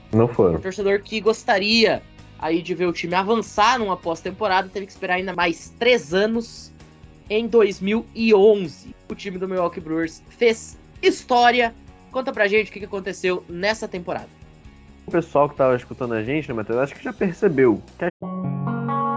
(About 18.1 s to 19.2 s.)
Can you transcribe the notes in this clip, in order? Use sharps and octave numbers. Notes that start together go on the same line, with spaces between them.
F#3
C#3
A#3
C#4